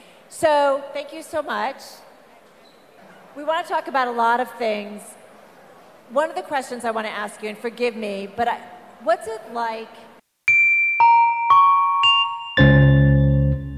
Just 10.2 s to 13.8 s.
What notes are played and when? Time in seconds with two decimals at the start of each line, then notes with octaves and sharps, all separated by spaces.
10.48 D7
11.00 A#5
11.50 C#6
12.03 F7
12.57 C#2 C#4 C5 A6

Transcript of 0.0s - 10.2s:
So, thank you so much. We want to talk about a lot of things. One of the questions I want to ask you, and forgive me, but I, what's it like